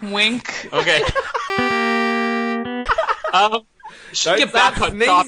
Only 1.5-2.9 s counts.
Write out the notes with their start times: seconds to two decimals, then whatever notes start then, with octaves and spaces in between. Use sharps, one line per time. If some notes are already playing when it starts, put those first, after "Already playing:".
Already playing: G4
1.58 B3
1.70 A#3
2.65 B3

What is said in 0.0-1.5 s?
Wink. okay.